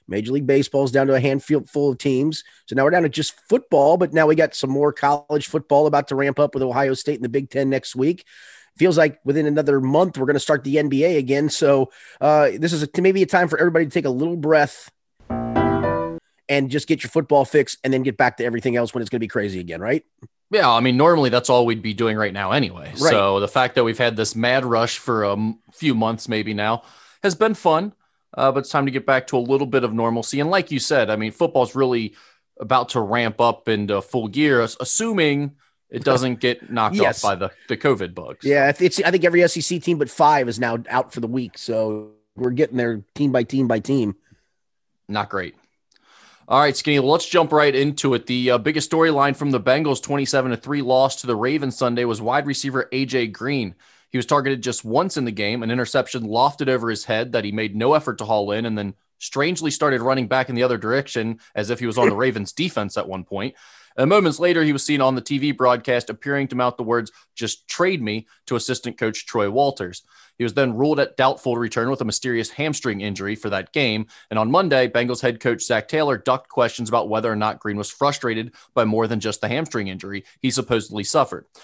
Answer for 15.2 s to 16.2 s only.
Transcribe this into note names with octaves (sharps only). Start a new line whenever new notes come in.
A#1
G1 E4 G4
E3 B4 D5